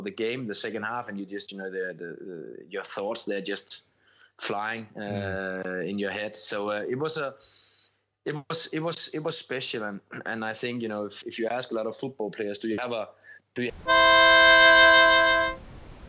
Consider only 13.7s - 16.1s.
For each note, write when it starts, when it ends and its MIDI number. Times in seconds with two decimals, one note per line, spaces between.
13.88 15.50 64
13.88 15.50 72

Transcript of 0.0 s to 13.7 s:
the game, the second half, and you just you know the, the, the your thoughts they're just flying uh, mm. in your head. So uh, it was a it was it was it was special, and and I think you know if, if you ask a lot of football players, do you have a do you